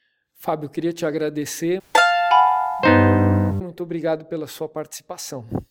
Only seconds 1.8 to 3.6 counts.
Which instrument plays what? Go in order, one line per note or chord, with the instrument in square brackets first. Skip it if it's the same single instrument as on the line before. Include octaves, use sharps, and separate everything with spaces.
[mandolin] F5 A5
[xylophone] F#5 G#5 B5
[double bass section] G2 [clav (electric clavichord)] B3 D#4 C5